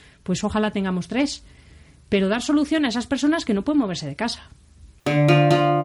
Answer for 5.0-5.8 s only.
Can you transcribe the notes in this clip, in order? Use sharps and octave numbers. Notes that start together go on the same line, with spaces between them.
D3
F3
F3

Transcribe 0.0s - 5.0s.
pues ojalá tengamos tres. Pero dar solución a esas personas que no pueden moverse de casa.